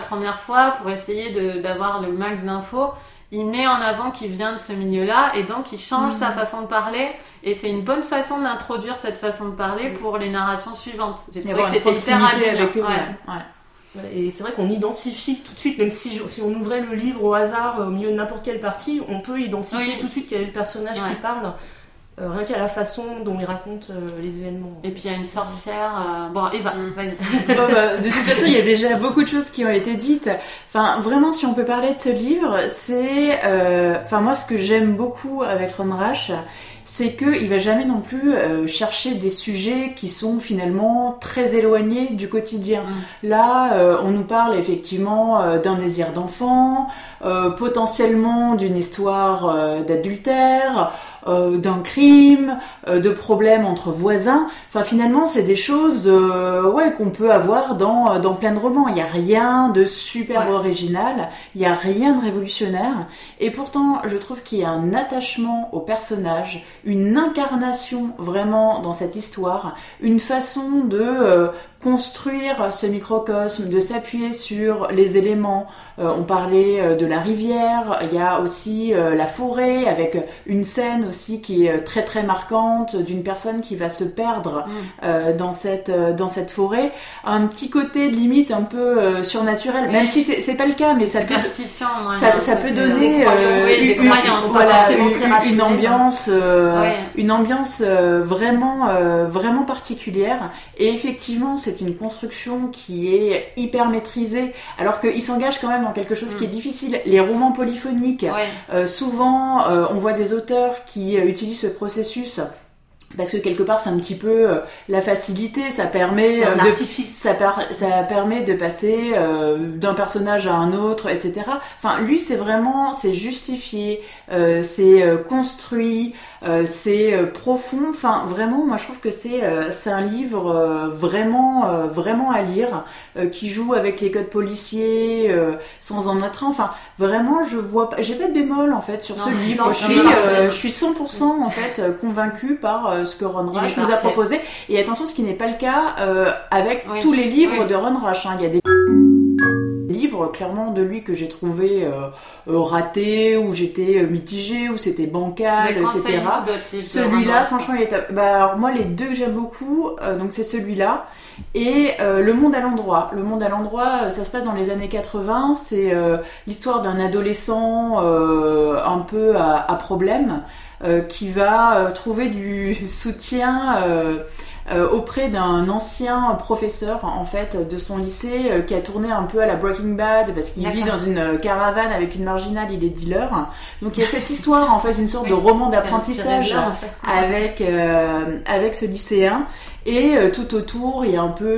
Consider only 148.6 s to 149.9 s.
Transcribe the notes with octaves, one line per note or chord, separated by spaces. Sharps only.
F#2 F#4 E6 G#6
G#3 A#3 C#4
A#2 C#6 G#6